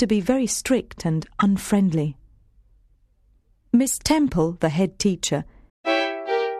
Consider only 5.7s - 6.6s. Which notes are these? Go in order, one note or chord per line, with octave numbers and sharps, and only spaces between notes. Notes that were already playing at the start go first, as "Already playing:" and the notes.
E4 G4 C#5 E5 G5
G4 A#4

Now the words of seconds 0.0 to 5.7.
to be very strict and unfriendly. Miss Temple, the head teacher,